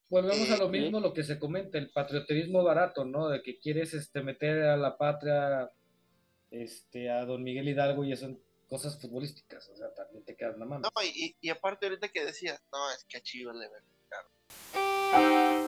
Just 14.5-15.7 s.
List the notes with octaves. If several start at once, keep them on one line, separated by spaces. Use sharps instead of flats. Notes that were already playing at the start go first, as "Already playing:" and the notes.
G4
D#4 C5 F#5 G5 E6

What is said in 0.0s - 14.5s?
Volvemos a lo eh, mismo lo que se comenta, el patriotismo barato, ¿no? De que quieres este, meter a la patria este, a don Miguel Hidalgo y eso cosas futbolísticas, o sea, también te quedas la mano. No, y, aparte ahorita que decías, no, es que a Chivas le ven caro.